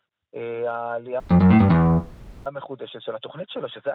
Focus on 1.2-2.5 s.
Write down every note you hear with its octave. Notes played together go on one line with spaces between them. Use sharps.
F2
F#2
A2
G2
E2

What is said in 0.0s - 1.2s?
אה, העלייה